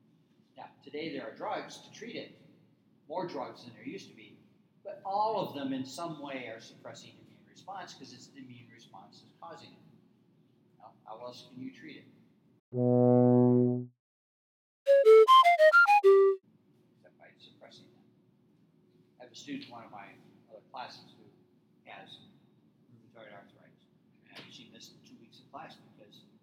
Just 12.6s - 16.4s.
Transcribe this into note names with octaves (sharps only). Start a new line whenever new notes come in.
B2
C#5
A4
C6
F5
D#5
F6
G#5
G4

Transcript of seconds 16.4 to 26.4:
Except by suppressing them. I have a student in one of my other classes who has rheumatoid arthritis. And she missed two weeks of class because